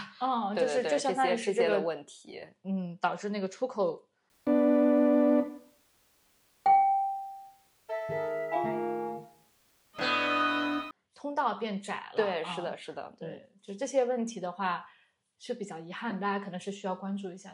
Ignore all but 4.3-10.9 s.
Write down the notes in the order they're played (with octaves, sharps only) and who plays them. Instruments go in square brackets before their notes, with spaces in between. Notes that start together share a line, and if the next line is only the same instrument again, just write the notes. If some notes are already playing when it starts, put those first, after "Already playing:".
[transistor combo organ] B3 D4
[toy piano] G5
[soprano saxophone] A4 [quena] E5
[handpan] D#3 G#4 A#4
[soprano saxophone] E4 [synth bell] F4 F5 G#5
[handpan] D#3 A3 [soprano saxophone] A#3
[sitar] A2 B3 [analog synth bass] D4 [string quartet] D#5 D#6 E6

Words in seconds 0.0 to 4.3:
嗯，就是就相当于这些这些的问题。嗯，导致那个出口